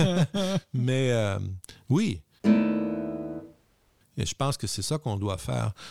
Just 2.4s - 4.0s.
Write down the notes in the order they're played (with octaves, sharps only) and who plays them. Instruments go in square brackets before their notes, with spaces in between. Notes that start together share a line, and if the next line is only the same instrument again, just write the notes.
[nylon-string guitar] D#2 A3 B3 E4 A#4 D5